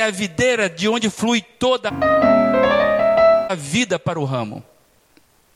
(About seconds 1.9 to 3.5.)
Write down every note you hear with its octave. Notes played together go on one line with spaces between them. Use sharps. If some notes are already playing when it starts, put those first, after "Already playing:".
Already playing: F#1 F2 C#3 E3
D#5
E2 B2 G#3 C#4 E5
C5
C#5
D5
D#5
E5
E5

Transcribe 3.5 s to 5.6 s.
a vida para o ramo.